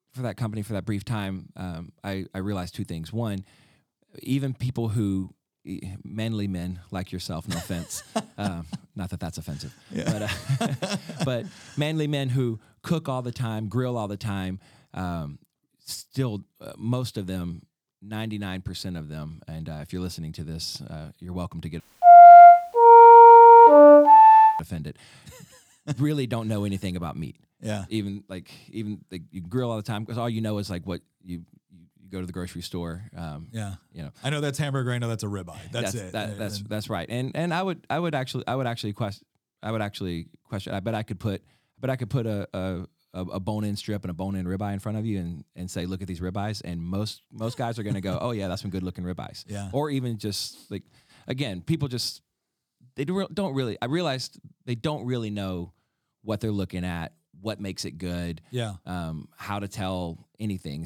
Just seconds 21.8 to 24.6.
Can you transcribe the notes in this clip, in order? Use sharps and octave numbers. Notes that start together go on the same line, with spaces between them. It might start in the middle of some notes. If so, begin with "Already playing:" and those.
F5
A#4
D4
A5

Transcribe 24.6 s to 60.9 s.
offended, really don't know anything about meat Yeah. even like even like you grill all the time because all you know is like what you, you you go to the grocery store um Yeah. you know I know that's hamburger. I know that's a ribeye. That's, it. that, that's And- that's right and and i would i would actually i would actually question i would actually question i bet i could put i bet i could put a a, a a bone-in strip and a bone-in ribeye in front of you and, and say, look at these ribeyes, and most most guys are going to go, oh yeah, that's some good-looking ribeyes. Yeah. Or even just like, again, people just they don't don't really. I realized they don't really know what they're looking at, what makes it good, Yeah. um, how to tell anything.